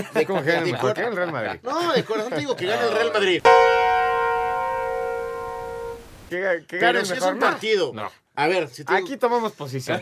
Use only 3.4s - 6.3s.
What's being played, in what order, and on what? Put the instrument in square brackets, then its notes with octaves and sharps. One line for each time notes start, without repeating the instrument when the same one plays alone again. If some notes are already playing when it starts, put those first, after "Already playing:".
[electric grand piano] A#4 C5 F#5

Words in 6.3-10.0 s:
Que que Pero gane el si es un partido. No. A ver, si te... Aquí tomamos posición.